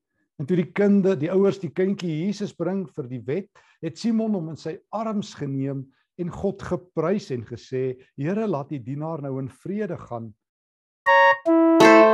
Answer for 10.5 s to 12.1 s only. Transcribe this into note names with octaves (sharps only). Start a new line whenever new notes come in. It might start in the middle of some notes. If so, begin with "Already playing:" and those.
C#5 A#5
E4
A3 A4 C5